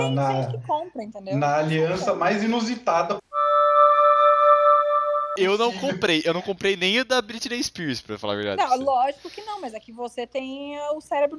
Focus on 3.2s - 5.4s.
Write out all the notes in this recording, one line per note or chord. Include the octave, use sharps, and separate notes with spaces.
D5 D6 E6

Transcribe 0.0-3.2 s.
Tem na, gente que compra, entendeu? na aliança mais inusitada